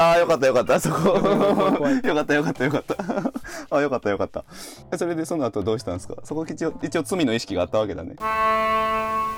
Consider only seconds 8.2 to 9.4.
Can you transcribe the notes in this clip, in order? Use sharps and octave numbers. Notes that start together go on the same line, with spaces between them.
A3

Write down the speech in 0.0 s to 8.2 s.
ああ、よかったよかった。そこ。怖い怖いよかったよかったよかった。あよかった よかった。えそれでその後どうしたんですか？そこ一応、一応罪の意識があったわけだね。